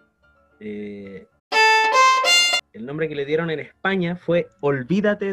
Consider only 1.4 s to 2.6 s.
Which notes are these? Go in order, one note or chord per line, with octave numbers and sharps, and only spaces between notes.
A4
C5
F5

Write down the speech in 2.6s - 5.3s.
el nombre que le dieron en España fue Olvídate